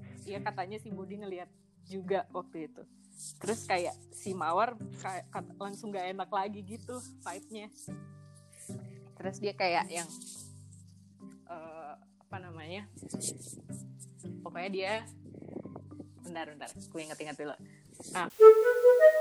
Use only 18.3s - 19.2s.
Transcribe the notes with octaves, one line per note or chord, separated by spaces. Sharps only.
A4
B4
B4
D#5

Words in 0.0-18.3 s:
Iya katanya si Budi ngeliat juga waktu itu. Terus kayak si Mawar kayak langsung gak enak lagi gitu vibe-nya. Terus dia kayak yang eh, apa namanya pokoknya dia bentar bentar. Aku inget-inget dulu. Nah